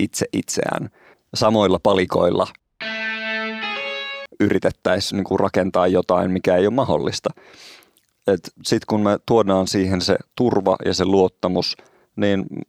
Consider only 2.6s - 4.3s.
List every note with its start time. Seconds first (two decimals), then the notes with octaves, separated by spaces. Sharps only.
2.82 A3
3.64 G#4
3.77 C#5